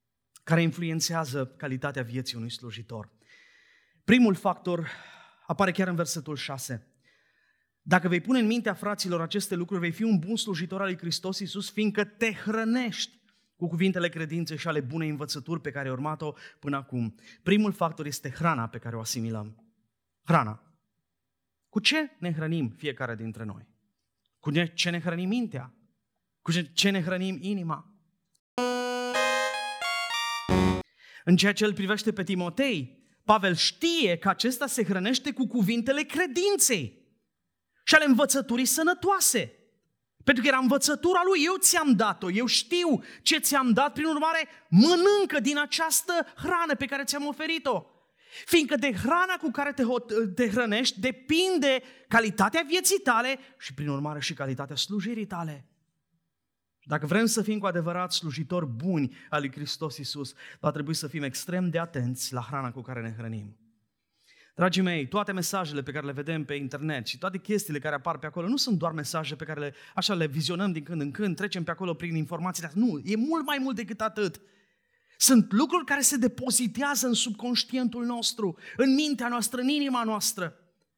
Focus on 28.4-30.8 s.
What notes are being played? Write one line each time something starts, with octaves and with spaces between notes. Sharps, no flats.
B3
C5 D#5 G#5
G#5
F5 C#6
A#5 D6
C#2 F#2 F#3